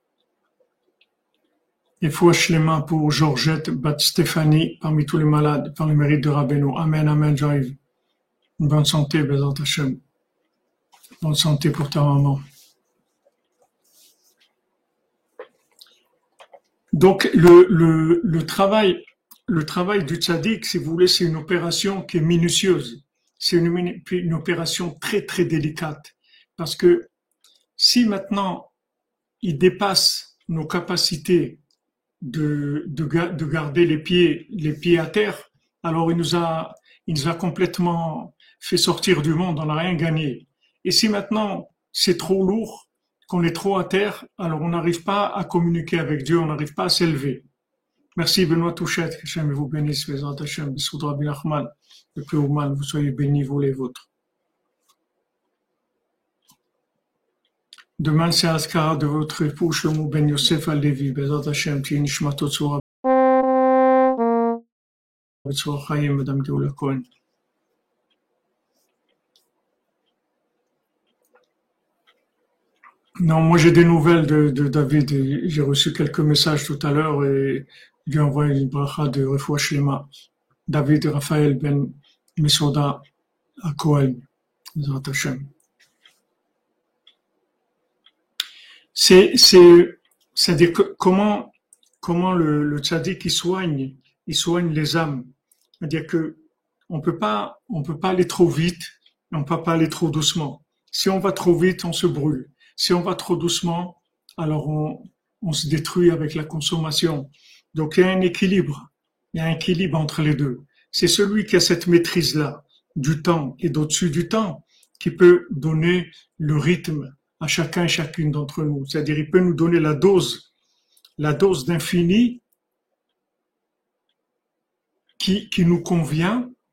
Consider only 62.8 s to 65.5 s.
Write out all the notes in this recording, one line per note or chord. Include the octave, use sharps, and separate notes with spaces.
C4
C4
A#3